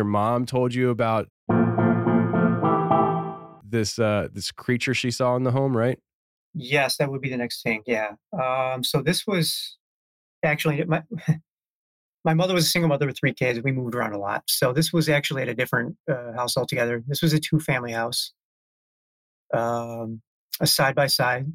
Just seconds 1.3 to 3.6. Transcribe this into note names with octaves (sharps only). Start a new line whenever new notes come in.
A#2 F3 A3
A#2 F3 A3
A#2 F3 A3
A#2 F3 A3
E3 A3 E4 G4
E3 A3 E4 G4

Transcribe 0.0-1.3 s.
mom told you about